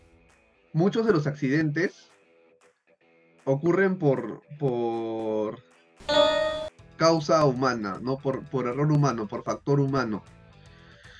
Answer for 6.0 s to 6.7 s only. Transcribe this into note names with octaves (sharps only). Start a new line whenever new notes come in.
D4
D#4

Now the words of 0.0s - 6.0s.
muchos de los accidentes ocurren por, por